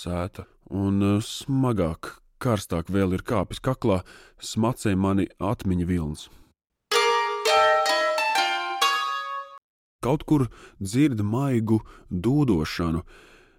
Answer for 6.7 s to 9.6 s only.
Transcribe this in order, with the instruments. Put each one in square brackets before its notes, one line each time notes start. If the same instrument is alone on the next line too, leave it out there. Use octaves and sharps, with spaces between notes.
[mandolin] G#4 A#4 D6
A4 D#5 G5
E4 D#5
A5
F4 G5
C#5 C#6 D#6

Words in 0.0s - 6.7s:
sēta, un eh, smagāk, karstāk vēl ir kāpis kaklā, smacē mani atmiņa vilns.